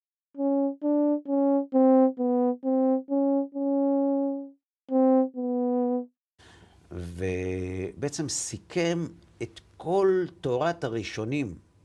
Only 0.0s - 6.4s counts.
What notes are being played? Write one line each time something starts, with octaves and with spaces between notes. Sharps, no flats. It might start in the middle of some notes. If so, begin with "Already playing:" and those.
C#4
D4
C#4
C4
B3
C4
C#4
C#4
C4
B3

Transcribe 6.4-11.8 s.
ובעצם סיכם את כל תורת הראשונים